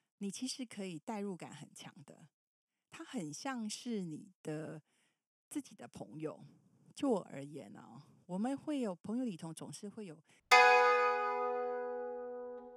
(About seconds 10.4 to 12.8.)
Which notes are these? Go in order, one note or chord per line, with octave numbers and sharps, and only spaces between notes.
B3 G#4 B4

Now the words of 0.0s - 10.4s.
你其实可以代入感很强的，他很像是你的自己的朋友。就我而言呢，我们会有朋友里头总是会有